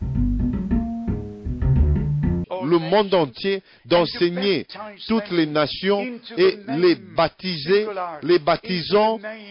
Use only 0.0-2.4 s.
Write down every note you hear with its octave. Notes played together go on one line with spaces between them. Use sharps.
C3
G1
B2
F#3
A#3
G#2
B2
C3
D2
D3
F2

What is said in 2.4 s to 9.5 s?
le monde entier, d'enseigner toutes les nations et les baptiser, les baptisant